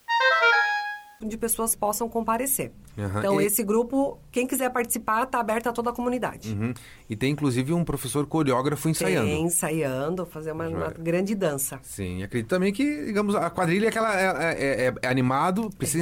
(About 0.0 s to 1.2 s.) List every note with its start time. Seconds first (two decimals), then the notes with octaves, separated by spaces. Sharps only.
0.09 A#5
0.20 C5
0.31 E5
0.42 A#4
0.53 G#5